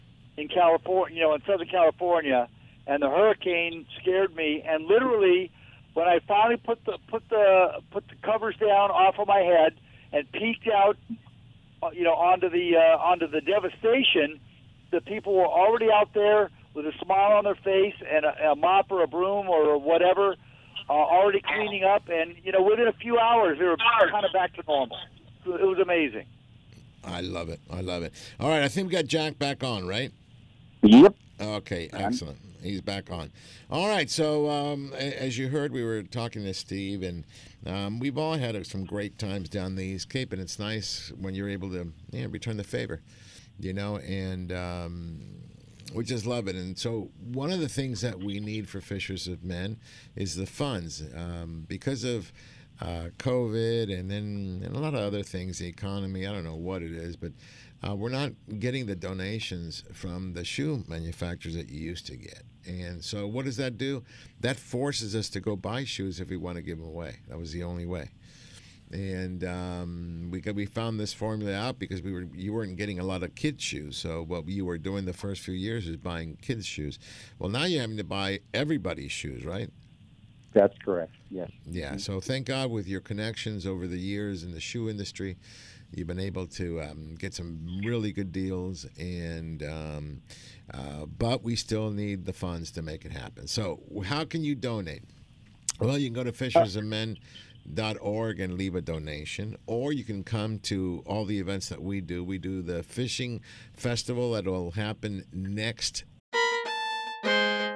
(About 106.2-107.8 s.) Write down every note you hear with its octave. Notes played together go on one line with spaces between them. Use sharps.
A#4 B5
A5
G#3 C5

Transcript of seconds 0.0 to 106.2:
in California, you know, in Southern California, and the hurricane scared me. And literally, when I finally put the put the put the covers down off of my head and peeked out, uh, you know, onto the uh, onto the devastation, the people were already out there with a smile on their face and a, a mop or a broom or whatever, uh, already cleaning up. And you know, within a few hours, they were kind of back to normal. It was amazing. I love it. I love it. All right, I think we got Jack back on, right? Yep. Okay, excellent. He's back on. All right, so um, as you heard, we were talking to Steve, and um, we've all had some great times down the East Cape, and it's nice when you're able to yeah, return the favor, you know, and um, we just love it. And so, one of the things that we need for Fishers of Men is the funds um, because of uh, COVID and then and a lot of other things, the economy. I don't know what it is, but uh, we're not getting the donations from the shoe manufacturers that you used to get. And so, what does that do? That forces us to go buy shoes if we want to give them away. That was the only way. And um, we got, we found this formula out because we were you weren't getting a lot of kids shoes. So what you were doing the first few years is buying kids shoes. Well, now you're having to buy everybody's shoes, right? That's correct. Yes. Yeah. So thank God with your connections over the years in the shoe industry, you've been able to um, get some really good deals. And um, uh, but we still need the funds to make it happen. So how can you donate? Well, you can go to fishersandmen.org and leave a donation, or you can come to all the events that we do. We do the fishing festival that will happen next